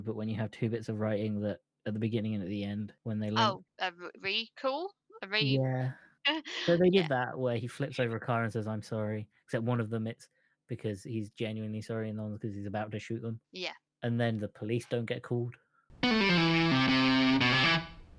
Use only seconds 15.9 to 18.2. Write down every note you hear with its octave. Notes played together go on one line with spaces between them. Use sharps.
B3
A3
G3
F3
E3
C3
C3
B2
C3
E3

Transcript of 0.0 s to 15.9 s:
but when you have two bits of writing that at the beginning and at the end when they link. Oh, a re- re cool, a re. yeah. So they did Yeah. that where he flips over a car and says "I'm sorry," except one of them it's because he's genuinely sorry, and the one's because he's about to shoot them. Yeah. And then the police don't get called.